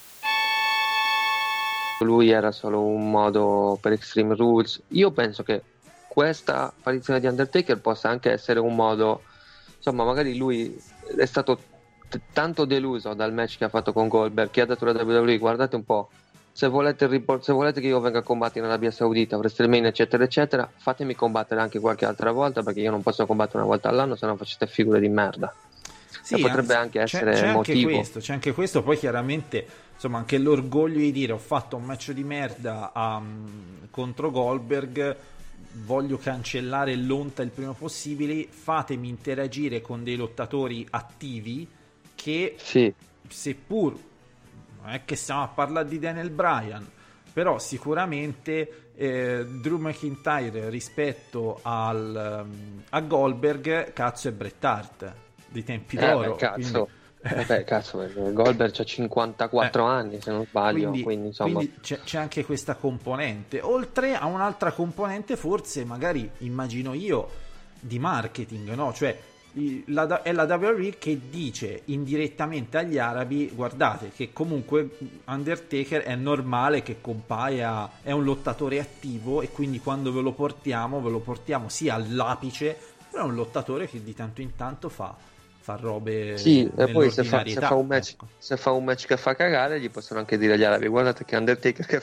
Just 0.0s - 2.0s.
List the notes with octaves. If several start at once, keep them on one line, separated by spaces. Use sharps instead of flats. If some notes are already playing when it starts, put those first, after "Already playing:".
A5 C#6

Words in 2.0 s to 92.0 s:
lui era solo un modo per Extreme Rules. Io penso che questa apparizione di Undertaker possa anche essere un modo... Insomma, magari lui è stato t- tanto deluso dal match che ha fatto con Goldberg che ha detto alla WWE guardate un po' se volete, se volete, che io venga a combattere in Arabia Saudita, WrestleMania, eccetera, eccetera, fatemi combattere anche qualche altra volta perché io non posso combattere una volta all'anno, se no facete figure di merda. Sì, potrebbe anche essere c'è, c'è motivo. Anche questo, c'è anche questo, poi chiaramente insomma anche l'orgoglio di dire ho fatto un match di merda um, contro Goldberg, voglio cancellare l'onta il prima possibile, fatemi interagire con dei lottatori attivi che sì. seppur non è che stiamo a parlare di Daniel Bryan, però sicuramente eh, Drew McIntyre rispetto al, um, a Goldberg, cazzo è Bret Hart dei tempi eh, d'oro. Beh, cazzo. Quindi... Eh beh, cazzo, Goldberg ha 54 eh, anni se non sbaglio, quindi, quindi, insomma... quindi c'è, c'è, anche questa componente, oltre a un'altra componente forse magari immagino io di marketing, no? Cioè è la WWE che dice indirettamente agli arabi guardate che comunque Undertaker è normale che compaia è un lottatore attivo e quindi quando ve lo portiamo ve lo portiamo sia all'apice però è un lottatore che di tanto in tanto fa fa robe sì e poi se fa, se fa, match, ecco. se fa, un match, che fa cagare gli possono anche dire agli arabi guardate che Undertaker che